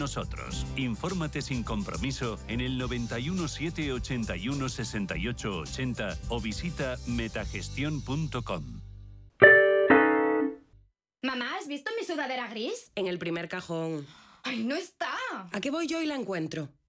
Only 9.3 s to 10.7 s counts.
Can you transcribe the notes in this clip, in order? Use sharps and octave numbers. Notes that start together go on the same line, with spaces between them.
G4 A4 D5
C#4 D#4 A4 B4 F5